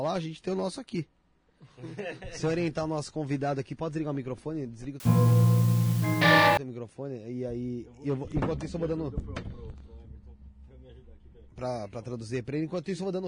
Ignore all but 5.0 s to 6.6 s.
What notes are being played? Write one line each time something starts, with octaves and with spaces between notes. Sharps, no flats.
G2 A#2 E3 F3
G#2 G#6 C7
E3 D#4 D5 G#5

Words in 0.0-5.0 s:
lá, a gente tem o nosso aqui. Se orientar o nosso convidado aqui, pode desligar o microfone? Desliga o